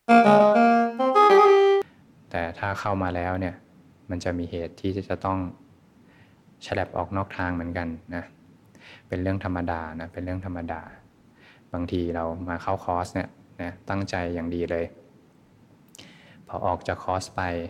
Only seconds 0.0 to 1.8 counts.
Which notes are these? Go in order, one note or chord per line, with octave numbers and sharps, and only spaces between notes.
A#3
G#3
G#3
A#3
C4
G#4
G4
G#4
G4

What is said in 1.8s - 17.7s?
แต่ถ้าเข้ามาแล้วเนี่ยมันจะมีเหตุที่จะต้องฉลับออกนอกทางเหมือนกันนะเป็นเรื่องธรรมดานะ เป็นเรื่องธรรมดาบางทีเรามาเข้าคอร์สเนี่ยนะตั้งใจอย่างดีเลยพอออกจากคอร์สไป